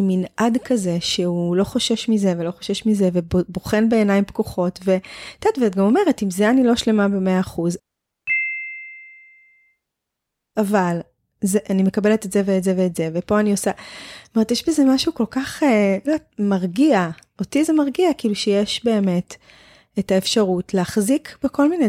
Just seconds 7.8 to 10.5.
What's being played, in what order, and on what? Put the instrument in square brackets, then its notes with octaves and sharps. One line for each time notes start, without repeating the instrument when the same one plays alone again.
[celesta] C7 E7